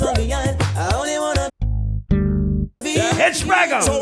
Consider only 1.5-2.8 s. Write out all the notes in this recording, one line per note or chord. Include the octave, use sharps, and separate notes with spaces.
G#1
F#1 D2 G3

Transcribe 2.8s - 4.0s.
be. It's Raggo. So